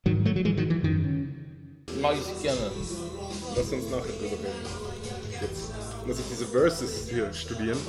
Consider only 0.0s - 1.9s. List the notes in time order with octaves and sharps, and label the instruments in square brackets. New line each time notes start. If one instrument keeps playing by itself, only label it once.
[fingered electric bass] G#2 D#3 F#3
F#3 A3
F#3
G#2 E3 G#3
D#3 F#3
E3
F#2 D#3
C#3